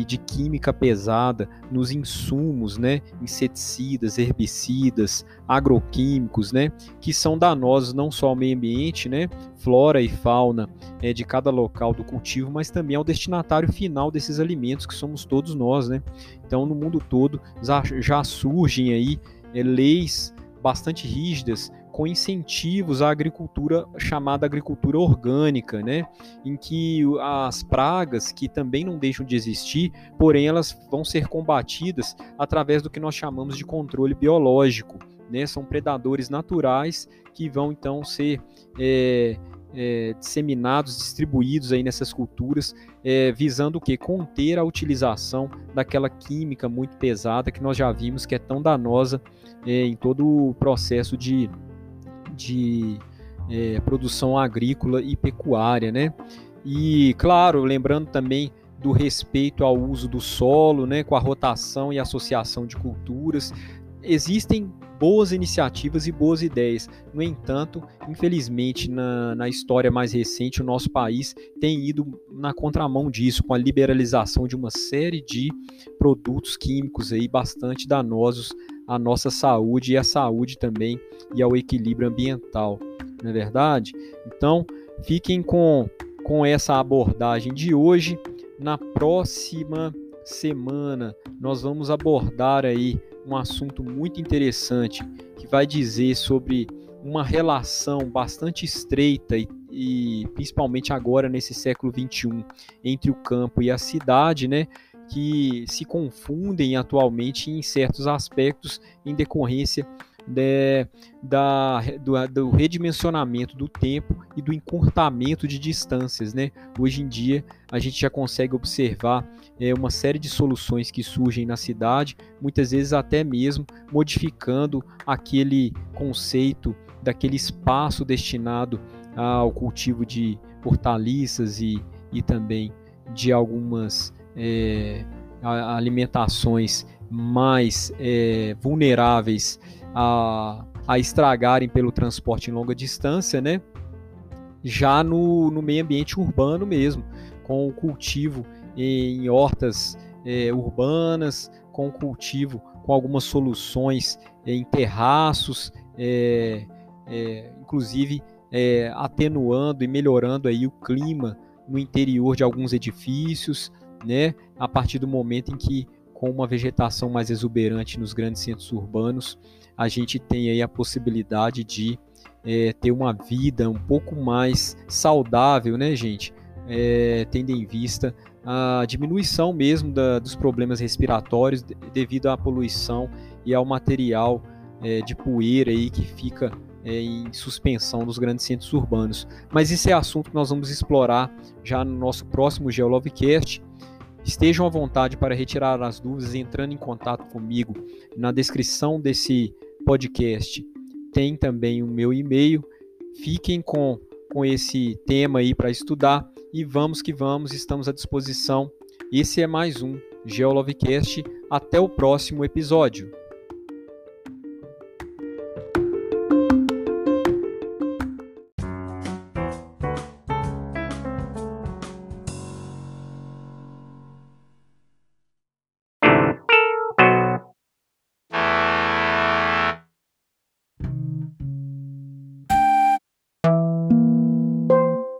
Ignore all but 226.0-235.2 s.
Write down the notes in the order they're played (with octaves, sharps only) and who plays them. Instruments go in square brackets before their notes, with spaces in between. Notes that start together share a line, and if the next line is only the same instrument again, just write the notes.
[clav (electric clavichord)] D2 G#2 C3 E3 A3 D4
A4 A#4
B1 B2 F#3 B3 F#4 C5
[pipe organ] E2 E3 A3
[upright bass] C3 D#3
C#3
[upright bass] A3 D4 [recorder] G5
[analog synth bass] E3 [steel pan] E5 D6
[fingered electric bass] A#3
[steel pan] C5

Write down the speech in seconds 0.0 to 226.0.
de química pesada nos insumos, né, inseticidas, herbicidas, agroquímicos, né, que são danosos não só ao meio ambiente, né, flora e fauna é, de cada local do cultivo, mas também ao destinatário final desses alimentos que somos todos nós, né. Então, no mundo todo já, já surgem aí é, leis bastante rígidas com incentivos à agricultura chamada agricultura orgânica, né? em que as pragas, que também não deixam de existir, porém elas vão ser combatidas através do que nós chamamos de controle biológico. Né? São predadores naturais que vão então ser é, é, disseminados, distribuídos aí nessas culturas, é, visando o que? Conter a utilização daquela química muito pesada que nós já vimos que é tão danosa é, em todo o processo de de é, produção agrícola e pecuária, né? E claro, lembrando também do respeito ao uso do solo, né, com a rotação e associação de culturas. Existem boas iniciativas e boas ideias. No entanto, infelizmente, na, na história mais recente, o nosso país tem ido na contramão disso, com a liberalização de uma série de produtos químicos aí bastante danosos à nossa saúde e à saúde também e ao equilíbrio ambiental, não é verdade? Então, fiquem com, com essa abordagem de hoje. Na próxima semana, nós vamos abordar aí um assunto muito interessante que vai dizer sobre uma relação bastante estreita e, e, principalmente agora nesse século 21 entre o campo e a cidade, né? Que se confundem atualmente em certos aspectos em decorrência de, da, do, do, redimensionamento do tempo e do encurtamento de distâncias. Né? Hoje em dia, a gente já consegue observar é, uma série de soluções que surgem na cidade, muitas vezes até mesmo modificando aquele conceito daquele espaço destinado ao cultivo de hortaliças e, e também de algumas é, alimentações mais é, vulneráveis a, a estragarem pelo transporte em longa distância, né? já no, no meio ambiente urbano mesmo, com o cultivo em hortas é, urbanas, com o cultivo com algumas soluções em terraços, é, é inclusive é, atenuando e melhorando aí o clima no interior de alguns edifícios, né? A partir do momento em que, com uma vegetação mais exuberante nos grandes centros urbanos, a gente tem aí a possibilidade de é, ter uma vida um pouco mais saudável, né, gente? É, tendo em vista a diminuição mesmo da, dos problemas respiratórios devido à poluição e ao material é, de poeira aí que fica é, em suspensão nos grandes centros urbanos. Mas esse é assunto que nós vamos explorar já no nosso próximo GeoLovecast. Estejam à vontade para retirar as dúvidas entrando em contato comigo. Na descrição desse podcast tem também o meu e-mail. Fiquem com, com esse tema aí para estudar e vamos que vamos, estamos à disposição. Esse é mais um GeoLovecast. Até o próximo episódio.